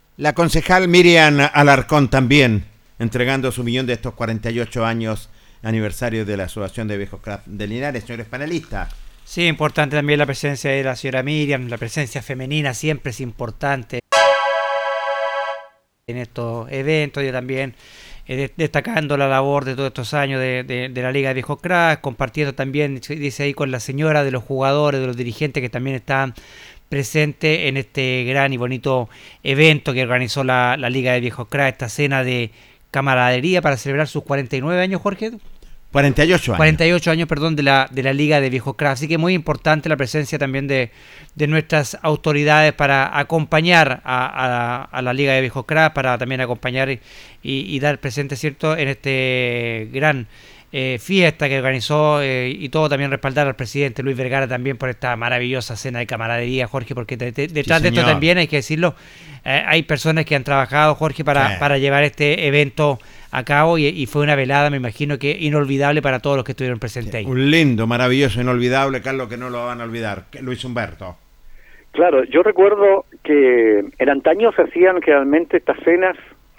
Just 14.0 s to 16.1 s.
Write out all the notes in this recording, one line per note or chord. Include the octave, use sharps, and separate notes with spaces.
C#5 E5 G#5 B5 G6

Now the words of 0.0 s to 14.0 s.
La concejal Miriam Alarcón también, entregando su millón de estos 48 años aniversario de la Asociación de Viejos Craft de Linares, señores panelistas. Sí, importante también la presencia de la señora Miriam, la presencia femenina siempre es importante